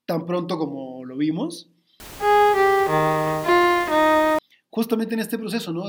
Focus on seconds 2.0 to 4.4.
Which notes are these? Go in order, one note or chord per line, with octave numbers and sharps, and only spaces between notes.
G#4
G4
D#3
F4
D#4